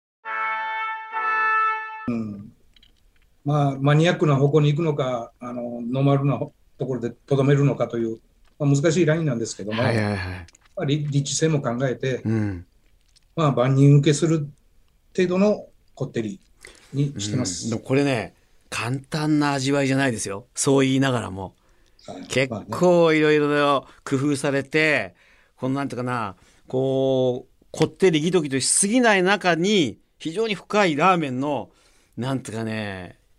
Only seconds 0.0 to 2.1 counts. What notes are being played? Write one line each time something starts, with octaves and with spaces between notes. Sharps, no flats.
A3 C#4 E4 A4
B3 F#4 A4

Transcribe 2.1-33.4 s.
うん。まあ、マニアックな方向に行くのか、あの、ノーマルなところでとどめるのかという、まあ、難しいラインなんですけども、はいはいはい。まあ、立立地性も考えて、うん。まあ、万人受けする程度のこってりにしてます。うんこれね、簡単な味わいじゃないですよ。そう言いながらも。はい結構いろいろ工夫されて、このなんていうかな、こう、こってりギトギトしすぎない中に、非常に深いラーメンの、なんていうかね、